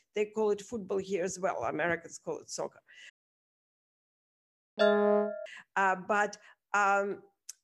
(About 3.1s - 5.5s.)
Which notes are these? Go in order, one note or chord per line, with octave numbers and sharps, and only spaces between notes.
G#3 D#5 E5 F6